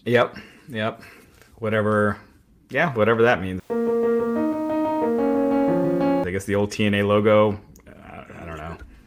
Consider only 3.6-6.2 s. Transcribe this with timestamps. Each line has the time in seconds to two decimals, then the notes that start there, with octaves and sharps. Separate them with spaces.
3.70 A#3
3.87 A#3
4.03 A#3
4.20 A#3
4.36 D#4
4.52 D#4
4.69 D#4
4.85 D#4
5.02 A#3
5.18 C#4
5.35 C#4
5.51 C#4
5.68 F3
5.84 F3
6.01 C#4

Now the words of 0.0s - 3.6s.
Yep. Yep. Whatever. Yeah. Whatever that means.